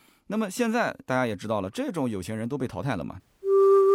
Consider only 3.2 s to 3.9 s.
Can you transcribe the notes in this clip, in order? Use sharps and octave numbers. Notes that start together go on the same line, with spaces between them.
G4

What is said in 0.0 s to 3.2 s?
那么现在大家也知道了，这种有钱人都被淘汰了嘛？